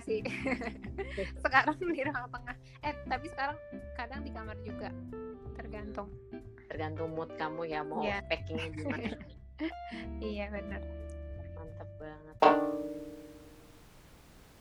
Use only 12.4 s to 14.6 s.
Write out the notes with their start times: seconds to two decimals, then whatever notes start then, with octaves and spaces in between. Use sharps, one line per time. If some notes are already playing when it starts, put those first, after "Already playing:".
12.42 D3 D#3 D4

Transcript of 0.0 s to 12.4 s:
sih. Sekarang di ruang tengah. Eh tapi sekarang kadang di kamar juga. Tergantung. Tergantung mood kamu ya mau Iya. packingnya gimana. iya benar. Mantap banget,